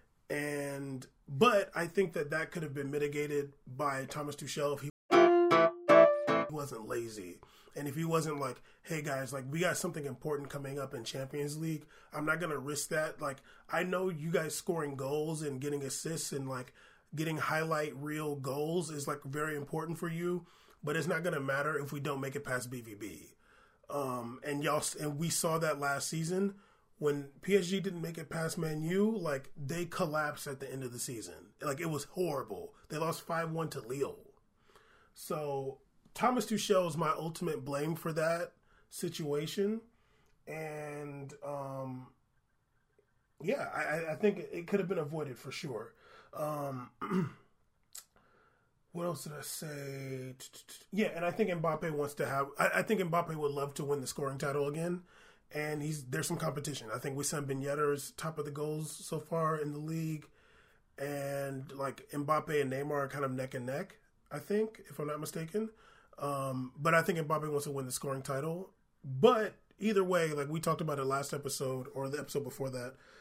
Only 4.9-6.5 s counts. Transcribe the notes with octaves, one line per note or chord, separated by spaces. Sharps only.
E3 A3 E4 F4 G4 B4
E3 A3 E4 G4 B4
E3 A3 E4 G4 B4 D5
A2 E3 A3 C4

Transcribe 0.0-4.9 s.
And but I think that that could have been mitigated by Thomas Tuchel if he